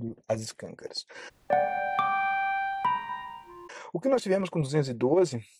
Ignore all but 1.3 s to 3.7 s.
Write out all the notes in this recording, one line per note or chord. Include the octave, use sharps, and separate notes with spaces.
D5 F#5 G5
D6
A#5 B5
F4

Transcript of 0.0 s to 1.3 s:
as escâncaras.